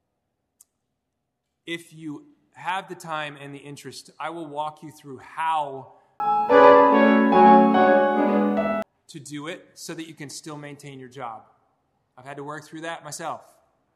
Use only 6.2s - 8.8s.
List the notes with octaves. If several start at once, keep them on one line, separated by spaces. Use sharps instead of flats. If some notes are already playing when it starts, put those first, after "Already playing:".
Already playing: G#5 E6
C#4 G#4 B4 D5 A5
B5
A5
A3 C#4 F#4 C#5
F#3 A3 C#4 F#4 C#5 G#5
G#3 D4 F#4 C#5 F#5
G#3 B3 D4
E5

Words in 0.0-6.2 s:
if you have the time and the interest, I will walk you through how